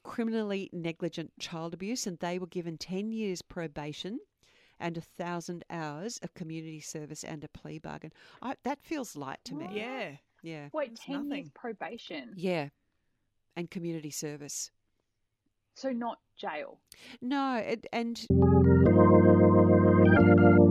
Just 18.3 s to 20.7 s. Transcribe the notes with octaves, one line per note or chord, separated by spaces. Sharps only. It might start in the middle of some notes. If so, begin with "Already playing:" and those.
Already playing: F2 C3 G3
G#4
A#4
G2 F3 A#3 D#4 C5
G5
G2 F3 A#3 D4 F5
F5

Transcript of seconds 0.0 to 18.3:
criminally negligent child abuse, and they were given 10 years probation and a thousand hours of community service and a plea bargain. I, that feels light to me. Yeah. Yeah. Wait, That's 10 years probation. Yeah. And community service. So not jail. No, it, and